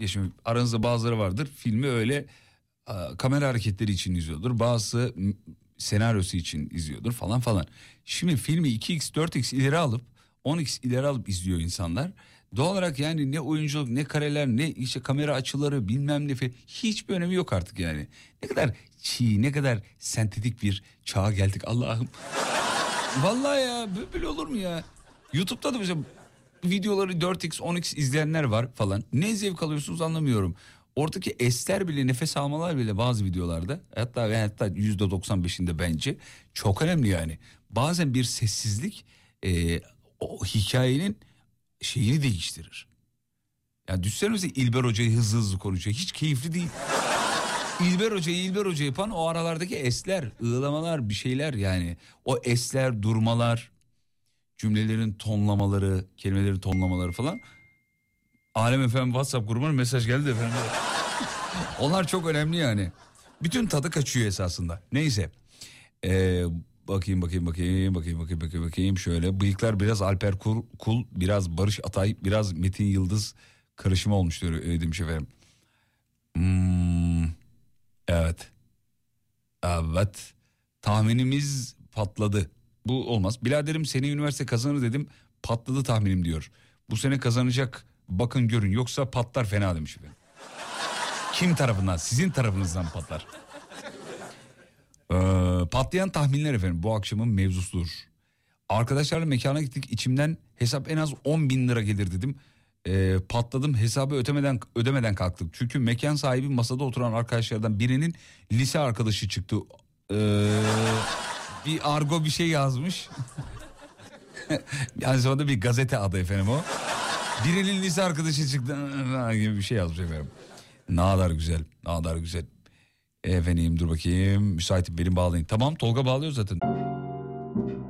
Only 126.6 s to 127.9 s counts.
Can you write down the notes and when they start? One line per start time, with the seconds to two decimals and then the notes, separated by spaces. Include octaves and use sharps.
126.62 D#2 C#3 F#3 F5
127.55 C2 B2 G3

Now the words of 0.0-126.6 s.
Ya şimdi aranızda bazıları vardır. Filmi öyle e, kamera hareketleri için izliyordur. Bazısı senaryosu için izliyordur falan falan. Şimdi filmi 2x 4x ileri alıp 10x ileri alıp izliyor insanlar. Doğal olarak yani ne oyunculuk ne kareler ne işte kamera açıları bilmem ne falan hiçbir önemi yok artık yani. Ne kadar çiğ ne kadar sentetik bir çağa geldik Allah'ım. Vallahi ya böyle olur mu ya? YouTube'da da mesela videoları 4x 10x izleyenler var falan. Ne zevk alıyorsunuz anlamıyorum. Oradaki esler bile nefes almalar bile bazı videolarda hatta ve hatta %95'inde bence çok önemli yani. Bazen bir sessizlik e, o hikayenin şeyini değiştirir. Ya düşünsenize İlber Hoca'yı hızlı hızlı konuşuyor. Hiç keyifli değil. İlber Hoca'yı İlber Hoca yapan o aralardaki esler, ığlamalar bir şeyler yani. O esler, durmalar, cümlelerin tonlamaları, kelimelerin tonlamaları falan. Alem efendim WhatsApp grubuna mesaj geldi efendim. Onlar çok önemli yani. Bütün tadı kaçıyor esasında. Neyse. Ee, bakayım bakayım bakayım bakayım bakayım bakayım bakayım şöyle. Bıyıklar biraz Alper Kul, Kul biraz Barış Atay, biraz Metin Yıldız karışımı olmuş diyor öyle demiş efendim. Hmm, evet. Evet. Tahminimiz patladı. Bu olmaz. Biladerim seni üniversite kazanır dedim. Patladı tahminim diyor. Bu sene kazanacak. Bakın görün yoksa patlar fena demiş efendim. Kim tarafından? Sizin tarafınızdan patlar. Ee, patlayan tahminler efendim bu akşamın mevzusudur. Arkadaşlarla mekana gittik içimden hesap en az 10 bin lira gelir dedim. Ee, patladım hesabı ödemeden ödemeden kalktık. Çünkü mekan sahibi masada oturan arkadaşlardan birinin lise arkadaşı çıktı. Ee, bir argo bir şey yazmış. yani zamanda bir gazete adı efendim o. Birinin lise arkadaşı çıktı gibi bir şey yazmış efendim. Ne kadar güzel, ne kadar güzel. Efendim dur bakayım müsaitim benim bağlayın. Tamam Tolga bağlıyor zaten.